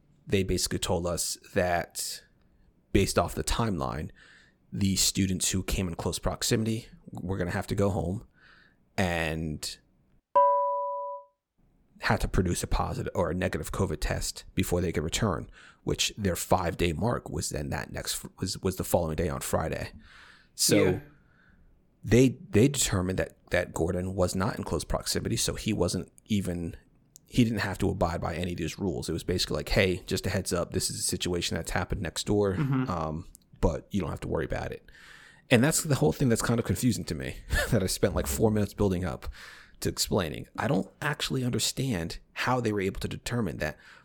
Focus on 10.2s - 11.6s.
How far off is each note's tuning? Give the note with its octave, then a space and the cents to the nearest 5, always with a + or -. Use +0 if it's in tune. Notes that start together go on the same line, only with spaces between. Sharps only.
C#5 +45 B5 +0